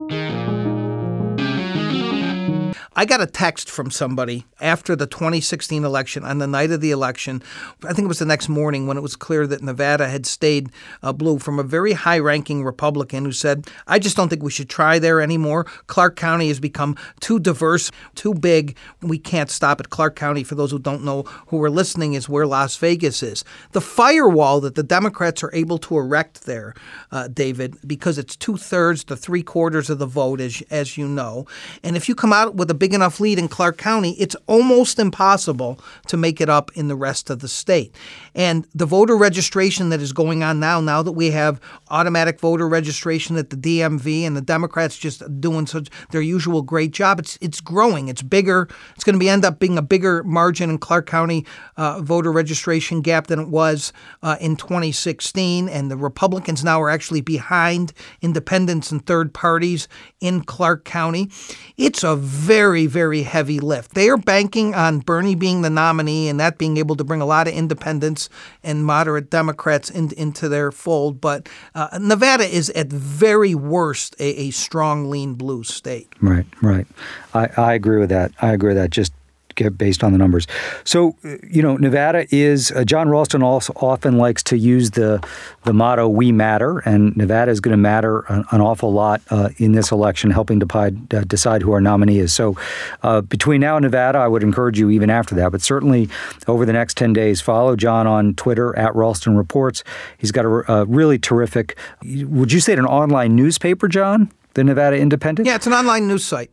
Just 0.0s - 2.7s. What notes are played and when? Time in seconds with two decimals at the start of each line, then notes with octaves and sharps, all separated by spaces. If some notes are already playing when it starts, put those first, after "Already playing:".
Already playing: D#4
0.11 D#3 G#4
0.29 A#2 F3
0.48 G#3
0.65 D#4
0.84 G#4
1.02 F3
1.20 G#3
1.38 C3 C#4
1.56 F#3 F4
1.74 D#3 G#3
1.90 F#3 C4
2.01 A#3
2.11 G#3 C#4
2.21 F3
2.29 F#3 F4
2.48 D#3